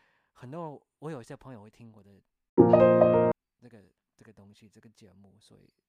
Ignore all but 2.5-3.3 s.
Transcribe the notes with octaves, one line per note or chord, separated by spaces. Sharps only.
A#2 F3 A#4
D#5
C5
D#5
A#4